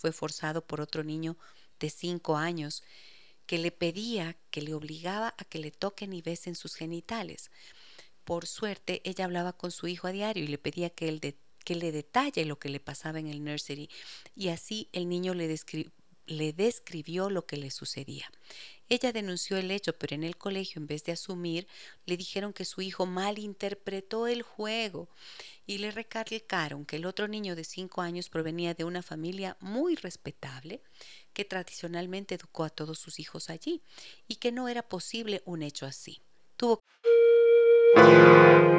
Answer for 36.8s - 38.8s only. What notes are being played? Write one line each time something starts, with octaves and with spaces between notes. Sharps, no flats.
A#4
A2 D#3 F3 G#3 F4 B4